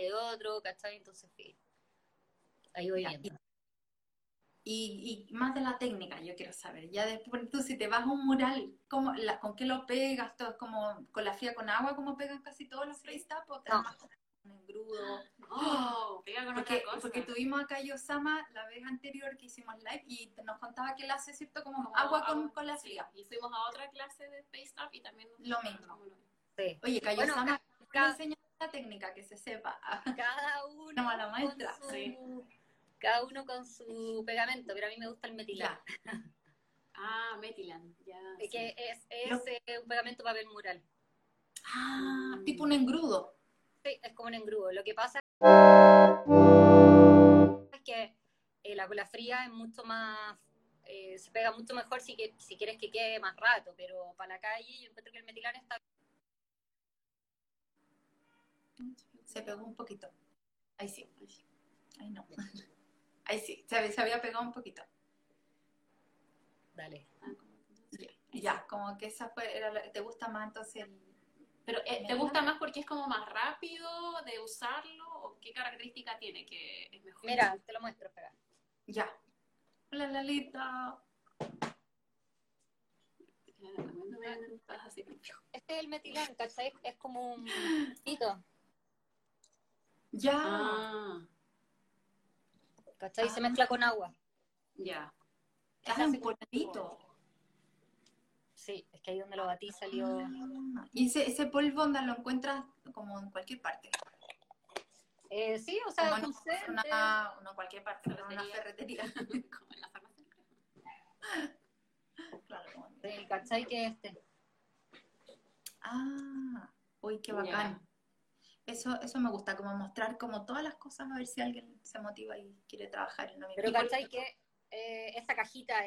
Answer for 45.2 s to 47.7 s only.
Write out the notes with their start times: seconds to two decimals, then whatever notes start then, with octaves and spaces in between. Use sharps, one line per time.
45.44 G3 D#4 C5 E5 G#5
46.28 G2 E3 D4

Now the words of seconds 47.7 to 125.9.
es que eh, la cola fría es mucho más, eh, se pega mucho mejor si, que, si quieres que quede más rato, pero para la calle yo encuentro que el metilán está Se pegó un poquito. Ahí sí. Ahí no. Ahí sí, se, había- se había pegado un poquito. Dale. Ah, Ya, ya, como que esa fue, era la- ¿te gusta más entonces el- Pero eh, ¿te gusta más porque es como más rápido de usarlo o qué característica tiene que es mejor? Mira, te lo muestro, espera. Ya. Hola Lalita. Este es el metilán, ¿cachai? Es como un pito, Ya. Ah, ¿cachai? Ah. Se mezcla con agua. ya. Como- polvito. Sí, es que ahí donde lo batí salió... Ah, Y ese, ese polvo onda lo encuentras como en cualquier parte. Eh, sí, o sea, en concentre. una, no en cualquier parte, en una Ferretería. como en la farmacia. claro, como en- Sí, ¿cachai? Que este. Ah, uy, qué bacán. Eso, eso me gusta, como mostrar como todas las cosas, a ver si alguien se motiva y quiere trabajar en lo mismo. Pero ¿cachai? Que eh, esta cajita